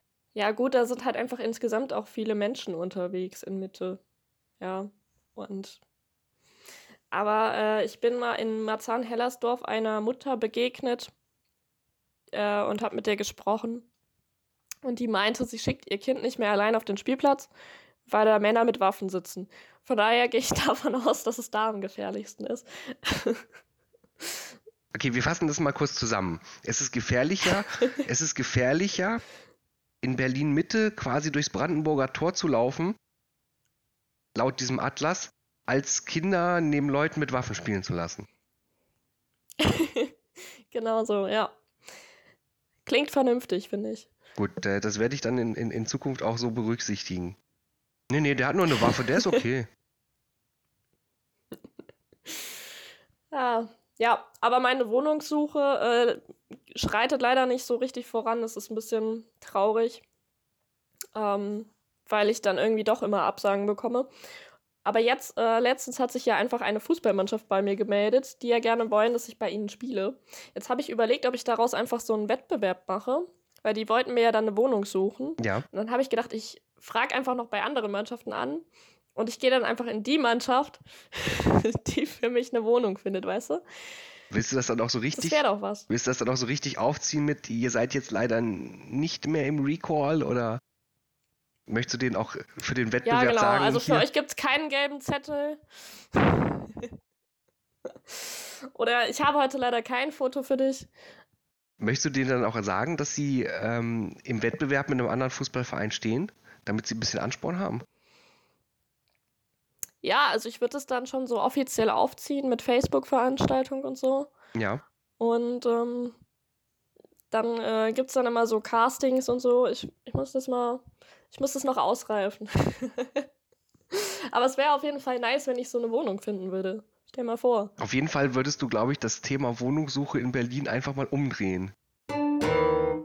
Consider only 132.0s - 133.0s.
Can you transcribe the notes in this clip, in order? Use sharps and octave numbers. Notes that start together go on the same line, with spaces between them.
D4
D#2 D#3 E3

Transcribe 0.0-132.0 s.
Ja, gut, da sind halt einfach insgesamt auch viele Menschen unterwegs in Mitte. Ja, und. Aber äh, ich bin mal in Marzahn-Hellersdorf einer Mutter begegnet äh, und habe mit der gesprochen. Und die meinte, sie schickt ihr Kind nicht mehr allein auf den Spielplatz, weil da Männer mit Waffen sitzen. Von daher gehe ich davon aus, dass es da am gefährlichsten ist. Okay, wir fassen das mal kurz zusammen. Es ist gefährlicher, es ist gefährlicher, in Berlin Mitte quasi durchs Brandenburger Tor zu laufen, laut diesem Atlas, als Kinder neben Leuten mit Waffen spielen zu lassen. genau so, ja. Klingt vernünftig, finde ich. Gut, äh, das werde ich dann in, in, in Zukunft auch so berücksichtigen. Nee, nee, der hat nur eine Waffe, der ist okay. Ja, ja, aber meine Wohnungssuche äh, schreitet leider nicht so richtig voran. Das ist ein bisschen traurig, ähm, weil ich dann irgendwie doch immer Absagen bekomme. Aber jetzt, äh, letztens hat sich ja einfach eine Fußballmannschaft bei mir gemeldet, die ja gerne wollen, dass ich bei ihnen spiele. Jetzt habe ich überlegt, ob ich daraus einfach so einen Wettbewerb mache, weil die wollten mir ja dann eine Wohnung suchen. Ja, Und dann habe ich gedacht, ich frage einfach noch bei anderen Mannschaften an und ich gehe dann einfach in die Mannschaft, die für mich eine Wohnung findet, weißt du? willst du das dann auch so Das richtig, wäre doch was. willst du das dann auch so richtig aufziehen mit, ihr seid jetzt leider nicht mehr im Recall oder möchtest du den auch für den Ja, Wettbewerb genau. sagen? Also für hier? euch gibt's keinen gelben Zettel. Oder ich habe heute leider kein Foto für dich. Möchtest du denen dann auch sagen, dass sie ähm, im Wettbewerb mit einem anderen Fußballverein stehen, damit sie ein bisschen Ansporn haben? Ja, also ich würde es dann schon so offiziell aufziehen mit Facebook-Veranstaltung und so. Ja. Und ähm, dann äh, gibt's dann immer so Castings und so. Ich, ich muss das mal, ich muss das noch ausreifen. Aber es wäre auf jeden Fall nice, wenn ich so eine Wohnung finden würde. Stell mal vor. Auf jeden Fall würdest du, glaube ich, das Thema Wohnungssuche in Berlin einfach mal umdrehen.